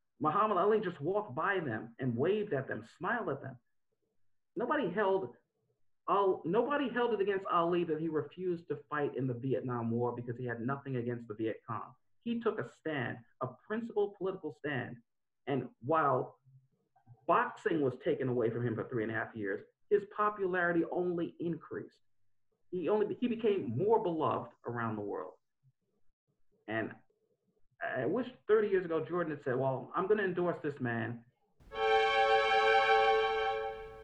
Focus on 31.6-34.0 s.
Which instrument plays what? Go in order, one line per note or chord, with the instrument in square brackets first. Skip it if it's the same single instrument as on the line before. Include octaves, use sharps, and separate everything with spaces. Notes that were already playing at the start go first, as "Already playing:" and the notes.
[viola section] A4 C#5 G5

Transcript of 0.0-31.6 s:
Muhammad Ali just walked by them and waved at them, smiled at them. Nobody held Nobody held it against Ali that he refused to fight in the Vietnam War because he had nothing against the Viet Cong. He took a stand, a principled political stand. And while boxing was taken away from him for three and a half years, his popularity only increased. He only he became more beloved around the world. And I wish 30 years ago Jordan had said, well, I'm going to endorse this man